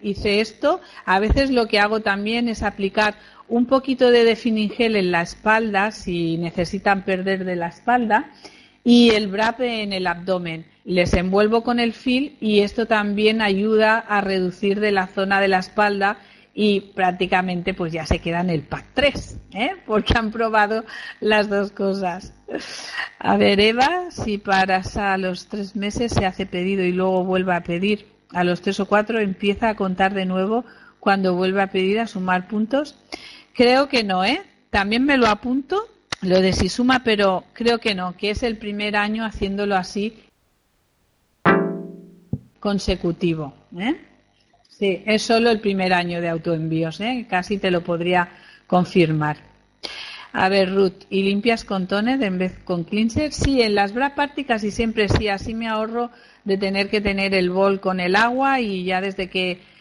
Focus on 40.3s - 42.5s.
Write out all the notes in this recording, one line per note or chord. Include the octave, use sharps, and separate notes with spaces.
F3 G3 A3 C#4 E4 G4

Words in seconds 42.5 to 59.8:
consecutivo. ¿eh? Sí, es solo el primer año de autoenvíos, ¿eh? casi te lo podría confirmar. A ver, Ruth, ¿y limpias con toner en vez con cleanser? Sí, en las bra party casi siempre sí, así me ahorro de tener que tener el bol con el agua y ya desde que